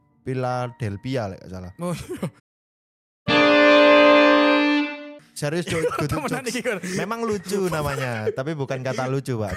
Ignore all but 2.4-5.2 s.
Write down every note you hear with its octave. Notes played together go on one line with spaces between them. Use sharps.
A#3 D4 G#4 C5 D5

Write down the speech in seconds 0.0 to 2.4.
Philadelphia lek gak salah. Oh, iya.